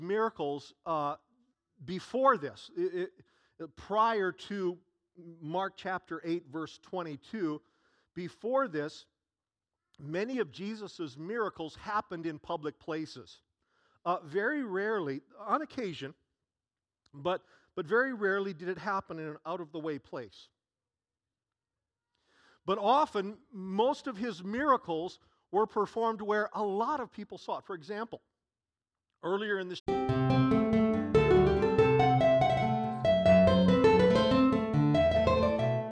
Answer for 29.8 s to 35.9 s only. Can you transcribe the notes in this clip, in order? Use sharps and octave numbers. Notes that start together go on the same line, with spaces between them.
C4 G4
C3
C4
A3
A3
G2
D2 A4
F#4
G3
G4
C4
A4
C3 A4
C4 F#5
C3 E5
C3 F#5
E5
F#5
A3
C3
F#2 E5
F#2 E5
F#2 C5
C4 B4
A4
F#2
B4
A3
C5
C4
A3
D3
E2 E5
A3 E5
C5
A3
D5
B2 E5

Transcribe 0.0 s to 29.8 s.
miracles, uh, before this, it, it, prior to Mark chapter 8, verse 22, before this, many of Jesus' miracles happened in public places. Uh, very rarely, on occasion, but, but very rarely did it happen in an out of the way place. But often, most of his miracles were performed where a lot of people saw it. For example, earlier in this